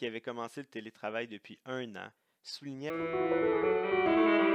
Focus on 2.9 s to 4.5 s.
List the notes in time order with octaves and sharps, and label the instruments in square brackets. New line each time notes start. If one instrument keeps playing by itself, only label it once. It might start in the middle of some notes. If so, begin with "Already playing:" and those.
Already playing: [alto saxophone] E3
[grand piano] E4
F#4
F4
B4
A4
G#4
[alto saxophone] F#3 [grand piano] A4
[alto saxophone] G3
[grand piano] F#4
[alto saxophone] G#3 [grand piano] E4
[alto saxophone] A3
G#3
G3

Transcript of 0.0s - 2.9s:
avait commencé le télétravail depuis un an soulignait